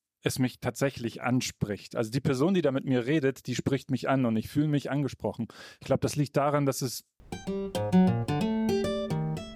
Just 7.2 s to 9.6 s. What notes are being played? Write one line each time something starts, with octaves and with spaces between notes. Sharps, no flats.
G5
G3
G#2
F#3
A#2
D3
A3
G4
D5
D#3
E5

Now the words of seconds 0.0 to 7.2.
es mich tatsächlich anspricht. Also die Person, die da mit mir redet, die spricht mich an und ich fühle mich angesprochen. Ich glaube, das liegt daran, dass es